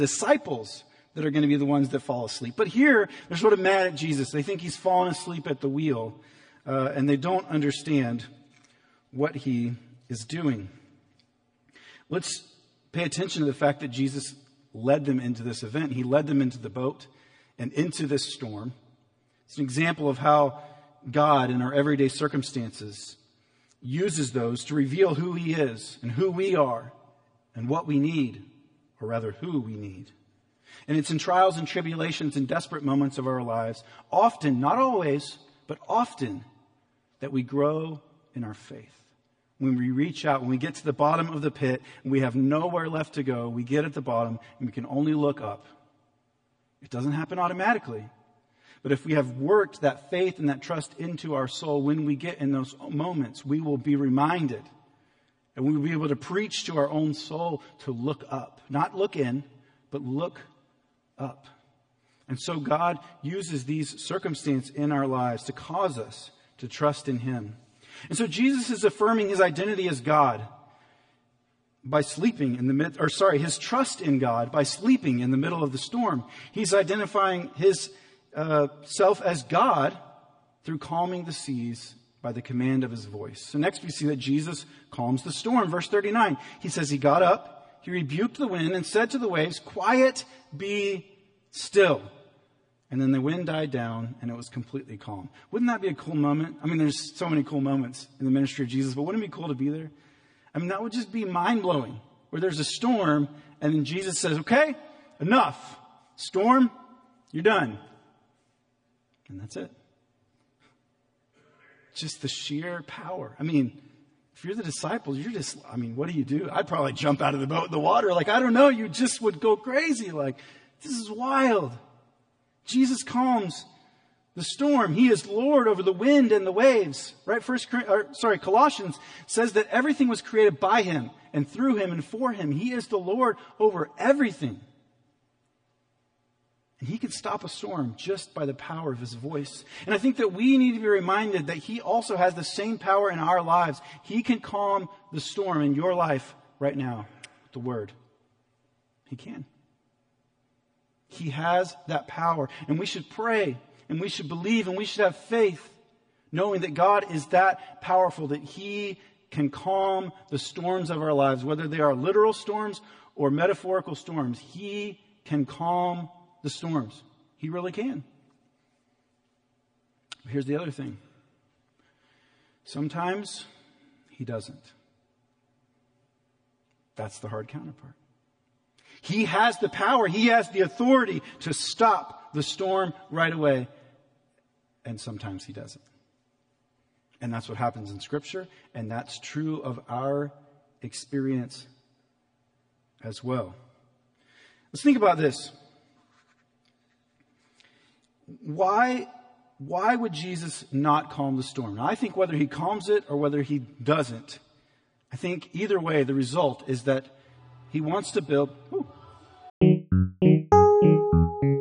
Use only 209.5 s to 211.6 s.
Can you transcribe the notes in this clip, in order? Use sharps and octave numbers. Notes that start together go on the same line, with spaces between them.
D#3 F#3
F#2
D#3 F#3
F#2 G#4
D#3 F#3
E2
C#3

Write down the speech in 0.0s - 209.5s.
disciples that are going to be the ones that fall asleep. But here, they're sort of mad at Jesus. They think he's fallen asleep at the wheel, uh, and they don't understand what he is doing. Let's pay attention to the fact that Jesus led them into this event. He led them into the boat and into this storm. It's an example of how God, in our everyday circumstances, uses those to reveal who He is and who we are and what we need, or rather, who we need. And it's in trials and tribulations and desperate moments of our lives, often, not always, but often, that we grow in our faith when we reach out, when we get to the bottom of the pit and we have nowhere left to go, we get at the bottom and we can only look up. It doesn't happen automatically. But if we have worked that faith and that trust into our soul, when we get in those moments, we will be reminded and we will be able to preach to our own soul to look up. Not look in, but look up. And so God uses these circumstances in our lives to cause us to trust in Him. And so Jesus is affirming His identity as God by sleeping in the mid, or sorry, His trust in God by sleeping in the middle of the storm. He's identifying His uh, self as God through calming the seas by the command of his voice. So next we see that Jesus calms the storm. Verse 39, he says he got up, he rebuked the wind and said to the waves, quiet, be still. And then the wind died down and it was completely calm. Wouldn't that be a cool moment? I mean, there's so many cool moments in the ministry of Jesus, but wouldn't it be cool to be there? I mean, that would just be mind blowing where there's a storm and then Jesus says, okay, enough. Storm, you're done. And that's it. Just the sheer power. I mean, if you're the disciples, you're just, I mean, what do you do? I'd probably jump out of the boat in the water. Like, I don't know. You just would go crazy. Like, this is wild. Jesus calms the storm. He is Lord over the wind and the waves. Right? First, or, sorry, Colossians says that everything was created by Him and through Him and for Him. He is the Lord over everything. And He can stop a storm just by the power of His voice. And I think that we need to be reminded that He also has the same power in our lives. He can calm the storm in your life right now with the Word. He can. He has that power. And we should pray and we should believe and we should have faith knowing that God is that powerful that He can calm the storms of our lives, whether they are literal storms or metaphorical storms. He can calm the storms. He really can. Here's the other thing. Sometimes he doesn't. That's the hard counterpart. He has the power, he has the authority to stop the storm right away. And sometimes he doesn't. And that's what happens in scripture, and that's true of our experience as well. Let's think about this. Why, why would Jesus not calm the storm? Now, I think whether he calms it or whether he doesn't, I think either way, the result is that he wants to build,